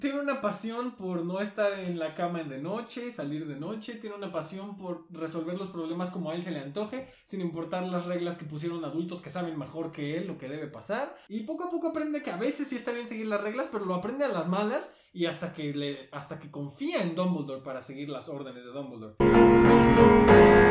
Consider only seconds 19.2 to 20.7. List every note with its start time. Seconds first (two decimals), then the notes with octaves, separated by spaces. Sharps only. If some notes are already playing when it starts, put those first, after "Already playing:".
Already playing: C#2 C#3 A#3 F4
19.33 C#2 C#3 A#3 F4
19.65 C#2 C#3 A#3
19.96 C#2 C#3 A#3
20.28 G#1 G#2 F3 G#3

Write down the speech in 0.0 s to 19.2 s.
Tiene una pasión por no estar en la cama de noche, salir de noche. Tiene una pasión por resolver los problemas como a él se le antoje, sin importar las reglas que pusieron adultos que saben mejor que él lo que debe pasar. Y poco a poco aprende que a veces sí está bien seguir las reglas, pero lo aprende a las malas y hasta que, le, hasta que confía en Dumbledore para seguir las órdenes de Dumbledore.